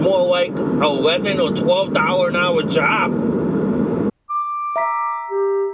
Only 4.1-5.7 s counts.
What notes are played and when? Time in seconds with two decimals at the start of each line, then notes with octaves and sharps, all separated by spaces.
4.30 D6
4.76 E5 A#5 B6
5.30 G4